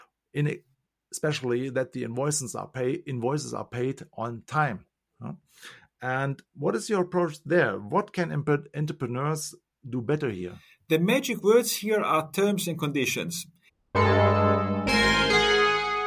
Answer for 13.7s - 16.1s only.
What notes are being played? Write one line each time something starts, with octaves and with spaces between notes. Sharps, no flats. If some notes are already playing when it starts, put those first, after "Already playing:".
G2 G#3 A4
A1 A#4 C5 G#5 C6
G#4 F#5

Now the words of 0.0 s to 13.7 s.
in especially that the invoices are paid invoices are paid on time. And what is your approach there? What can entrepreneurs do better here? The magic words here are terms and conditions.